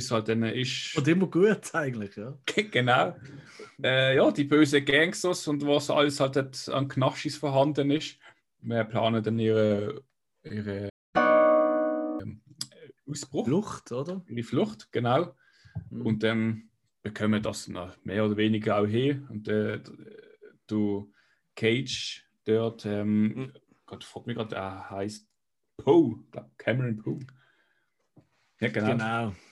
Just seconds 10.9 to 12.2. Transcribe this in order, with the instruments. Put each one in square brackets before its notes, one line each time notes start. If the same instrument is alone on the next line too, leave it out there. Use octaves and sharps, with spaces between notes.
[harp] B3 D4 D#4 C#5 D5 F#5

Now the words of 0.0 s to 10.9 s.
es halt dann ist. Und immer gut eigentlich, ja. genau. Äh, ja, die bösen Gangsters und was alles halt an Knaschis vorhanden ist. Wir planen dann ihre, ihre